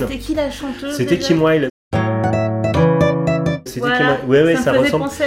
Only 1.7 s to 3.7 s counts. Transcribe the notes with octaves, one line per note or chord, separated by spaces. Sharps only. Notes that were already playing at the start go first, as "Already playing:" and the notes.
A2 F#3 C#5
F#5
E5
E5
C#3 E3 D5
D5
E5
D5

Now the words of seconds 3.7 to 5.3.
C'était Voilà. Kim Wilde. Ouais, ouais, ça, ressemble.